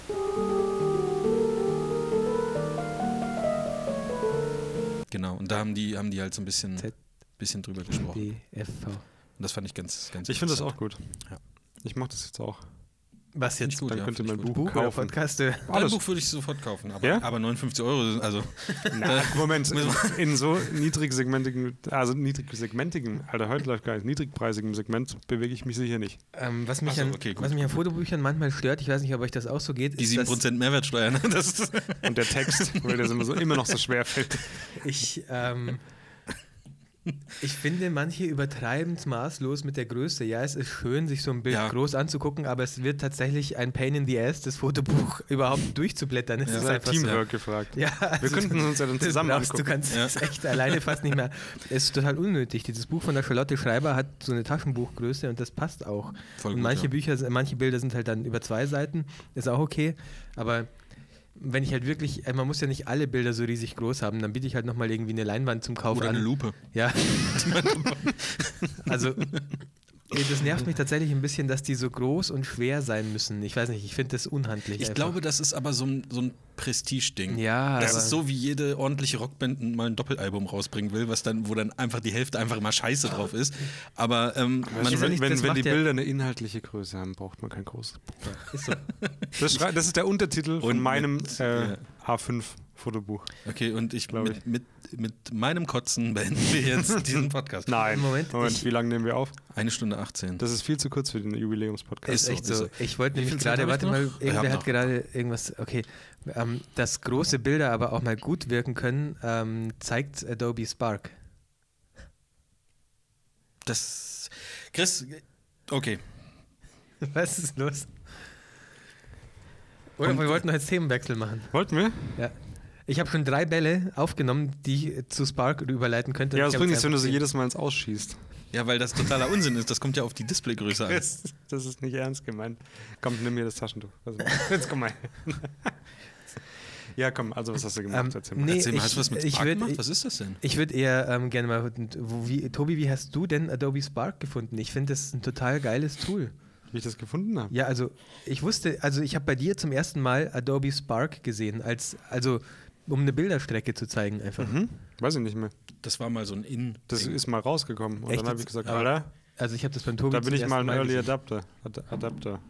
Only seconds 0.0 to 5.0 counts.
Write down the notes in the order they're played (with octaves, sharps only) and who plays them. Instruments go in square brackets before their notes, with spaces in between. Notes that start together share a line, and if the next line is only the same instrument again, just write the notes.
[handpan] G#4
G4
G#4
G3 A#3 A4
G4
G#4
D#3 G4
F#4
G4
G3 A#3 A4
A#4
A4
G4
D#3 G#4
A#4
G3 A#3 A4
B4
A#4
D#3 D5
F5
G3 A#3 F#5
F5
E5
D3 D#5
D5
F3 A3 C#5
B4
A4
D3 A#4
F3 A3 A#4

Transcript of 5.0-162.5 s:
Genau, und da haben die, haben die halt so ein bisschen, Z- bisschen drüber gesprochen. DFV. Und das fand ich ganz, ganz Ich finde das auch gut. Ja. Ich mache das jetzt auch. Was jetzt? gut, Dann ja, könnt ihr find mein. Buch Buch kaufen. Podcast? äh. Buch würde ich sofort kaufen, aber, Ja? aber 59 Euro, sind- also Na, Moment, in so niedrigsegmentigen, also niedrigsegmentigen, Alter, heute läuft gar nicht, niedrigpreisigem Segment bewege ich mich sicher nicht. Ähm, was, mich so, an, okay, gut. was mich an Fotobüchern manchmal stört, ich weiß nicht, ob euch das auch so geht, die ist, dass 7% Mehrwertsteuer. Ne? Und der Text, weil das immer so immer noch so schwer fällt. ich, ähm, Ich finde, manche übertreiben es maßlos mit der Größe. Ja, es ist schön, sich so ein Bild Ja. groß anzugucken, aber es wird tatsächlich ein Pain in the Ass, das Fotobuch überhaupt durchzublättern. Es Das ist ist ein einfach so. Teamwork gefragt. Ja, Wir also könnten uns ja dann du zusammen brauchst, Du angucken. kannst Ja. es echt alleine fast nicht mehr. Es ist total unnötig. Dieses Buch von der Charlotte Schreiber hat so eine Taschenbuchgröße und das passt auch. Voll und gut, manche ja. Bücher, manche Bilder sind halt dann über zwei Seiten, ist auch okay. Aber wenn ich halt wirklich, äh, man muss ja nicht alle Bilder so riesig groß haben, dann biete ich halt nochmal irgendwie eine Leinwand zum Kauf Oder an. eine Lupe. Ja. also, das nervt mich tatsächlich ein bisschen, dass die so groß und schwer sein müssen. Ich weiß nicht, ich finde das unhandlich. Ich einfach. glaube, das ist aber so ein, so ein Prestige-Ding. Ja, Das ist so, wie jede ordentliche Rockband mal ein Doppelalbum rausbringen will, was dann, wo dann einfach die Hälfte einfach immer scheiße drauf ist. Aber ähm, man, wenn, nicht, wenn, wenn die ja- Bilder eine inhaltliche Größe haben, braucht man kein großes Buch. Ist so. Das, das ist der Untertitel von Und meinem mit, äh, ja. A5-Fotobuch. Okay, und ich Glaub mit, mit, mit meinem Kotzen beenden wir jetzt diesen Podcast. Nein, Moment, Moment ich- wie lange nehmen wir auf? Eine Stunde 18. Das ist viel zu kurz für den Jubiläumspodcast. Ist echt ist so. so. Ich wollte nämlich gerade, warte mal, irgendwer hat noch. gerade irgendwas, okay, ähm, dass große Bilder aber auch mal gut wirken können, ähm, zeigt Adobe Spark. Das. Chris, okay. Was ist los? Oder Und- wir wollten noch jetzt Themenwechsel machen. Wollten wir? Ja. Ich habe schon drei Bälle aufgenommen, die ich zu Spark überleiten könnte. Ja, das bringt nichts, wenn du sie jedes Mal ins Ausschießt. Ja, weil das totaler Unsinn ist. Das kommt ja auf die Displaygröße an. Das, das ist nicht ernst gemeint. Komm, nimm mir das Taschentuch. Also, jetzt komm mal. ja, komm, also was hast du gemacht? Ähm, Erzähl mal. nee, Erzähl mal, ich- hast du was mit ich Spark würd- gemacht? Was ist das denn? Ich würde eher ähm, gerne mal, wo, wie, Tobi, wie hast du denn Adobe Spark gefunden? Ich finde das ein total geiles Tool. Wie ich das gefunden habe. Ja, also ich wusste, also ich habe bei dir zum ersten Mal Adobe Spark gesehen, als, also um eine Bilderstrecke zu zeigen einfach. Mhm. Weiß ich nicht mehr. Das war mal so ein In. Das ist mal rausgekommen. Und Echt dann habe ich gesagt, Aber Alter, Also ich habe das beim Tobi da bin ich mal ein Early gesehen. Adapter. Ad Adapter.